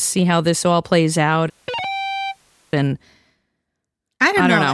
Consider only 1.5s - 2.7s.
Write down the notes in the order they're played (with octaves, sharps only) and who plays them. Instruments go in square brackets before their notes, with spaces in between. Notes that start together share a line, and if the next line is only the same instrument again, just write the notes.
[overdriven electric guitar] B4
A#5
F#5
G5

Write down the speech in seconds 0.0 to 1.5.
see how this all plays out.